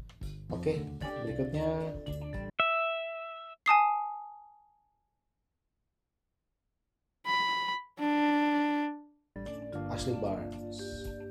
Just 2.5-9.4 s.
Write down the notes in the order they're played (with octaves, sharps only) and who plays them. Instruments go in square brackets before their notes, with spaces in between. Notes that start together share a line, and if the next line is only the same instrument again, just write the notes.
[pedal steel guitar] E5
[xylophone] G#5 A5 D#6 C7
[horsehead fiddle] B5
D4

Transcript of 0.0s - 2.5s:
Oke berikutnya